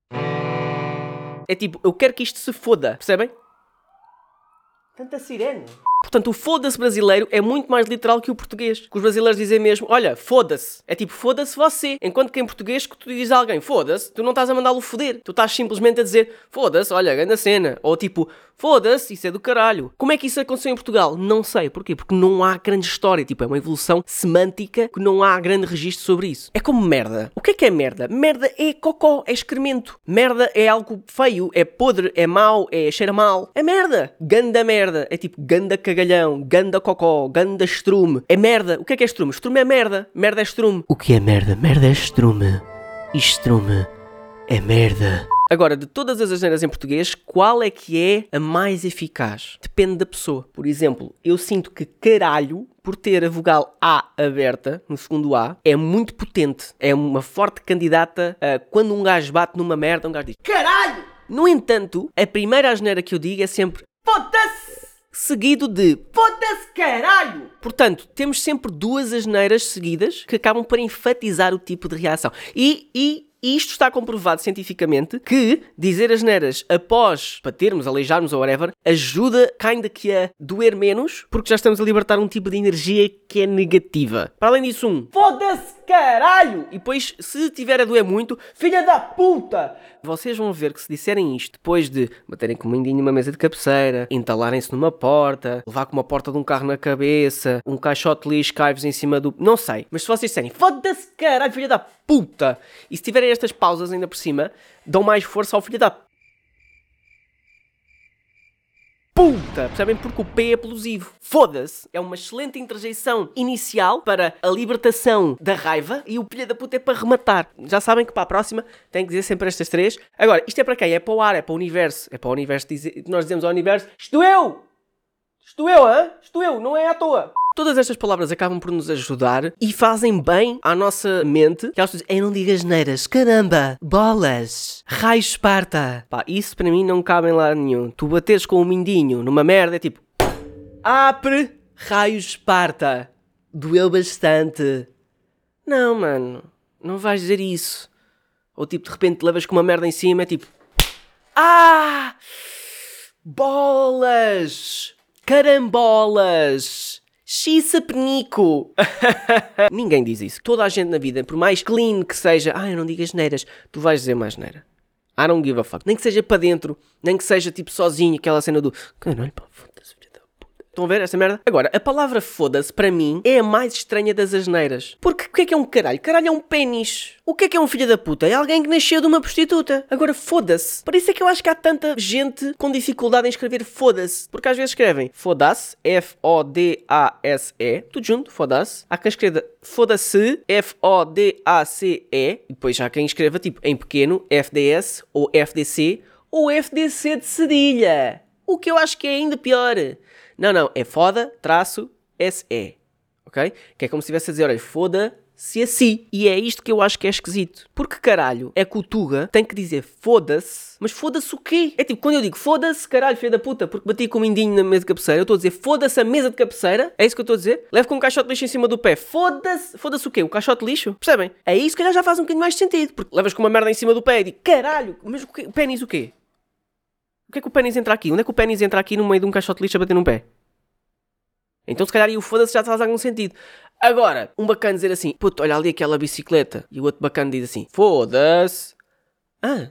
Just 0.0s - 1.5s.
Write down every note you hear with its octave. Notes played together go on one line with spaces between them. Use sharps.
B2 D3 E3